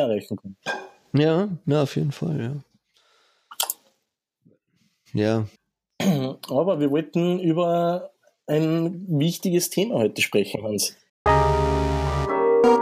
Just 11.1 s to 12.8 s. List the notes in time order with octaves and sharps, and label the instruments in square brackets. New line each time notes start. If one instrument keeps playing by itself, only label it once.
[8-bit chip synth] D2 C#3 [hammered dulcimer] G4 [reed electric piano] G#4 D#5 A#5
[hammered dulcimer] G3
D#3 C#4 E5
[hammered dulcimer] A#3 [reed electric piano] B3 [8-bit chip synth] A#4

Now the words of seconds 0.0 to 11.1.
erreichen kann. Ja, ja, auf jeden Fall, ja. Ja. Aber wir wollten über ein wichtiges Thema heute sprechen, Hans.